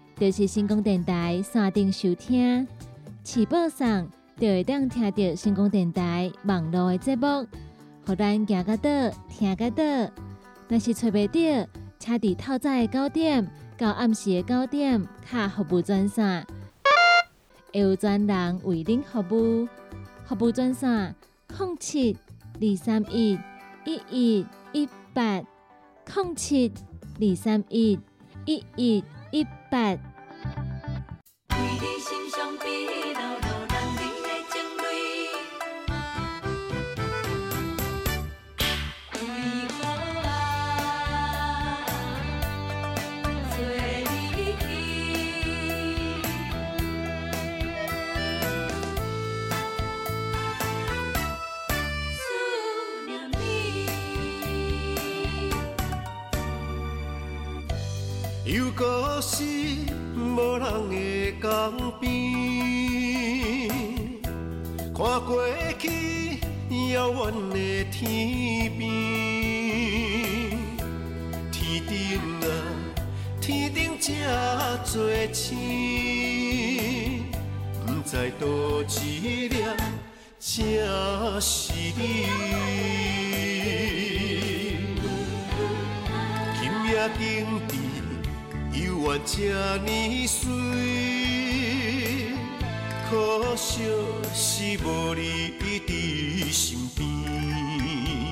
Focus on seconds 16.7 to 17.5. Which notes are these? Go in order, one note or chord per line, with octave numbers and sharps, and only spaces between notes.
C#5
D5
F5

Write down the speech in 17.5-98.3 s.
会有专人为您服务。服务专线：零七二三一。一一一八空七二三一一一一八。又搁是无人的江边，看过去遥远的天边，天顶啊，天顶这多星，不知倒一粒正是你。今夜经地。犹原这呢水，可惜是无你伫身边。